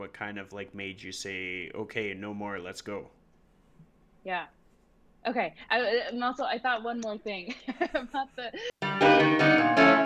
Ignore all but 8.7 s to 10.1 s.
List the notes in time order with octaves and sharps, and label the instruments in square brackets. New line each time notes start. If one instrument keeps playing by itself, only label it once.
[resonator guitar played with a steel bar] G3
A#3 D#4 G4 B4
D#3
G3 B3 D#4
A#2
F3 A3 C#4 E4